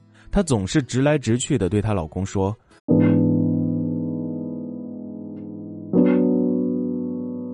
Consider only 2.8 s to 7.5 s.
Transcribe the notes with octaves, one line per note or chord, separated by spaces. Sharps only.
G#2 E3 B3 D4
F#3 B3 D4